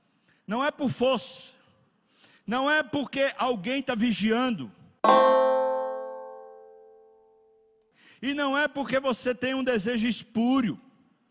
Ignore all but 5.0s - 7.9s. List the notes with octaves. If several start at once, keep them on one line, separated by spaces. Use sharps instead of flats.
A3 C4